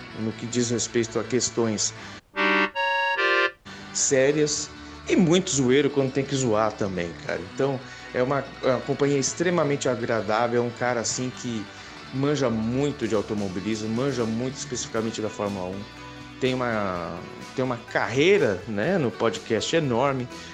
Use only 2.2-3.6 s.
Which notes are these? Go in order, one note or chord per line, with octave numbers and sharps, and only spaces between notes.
G3 D4 D#4 F#4 G4
C#5 A#5
F4 G4 A#4 C5 D5